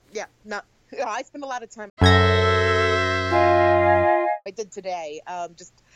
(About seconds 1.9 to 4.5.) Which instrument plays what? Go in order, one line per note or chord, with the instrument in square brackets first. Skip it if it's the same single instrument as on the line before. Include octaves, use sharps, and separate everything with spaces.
[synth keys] F#2 G#6 A#6 [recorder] A4 [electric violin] C5 E5
[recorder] F4 [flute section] D#5 F5 G#5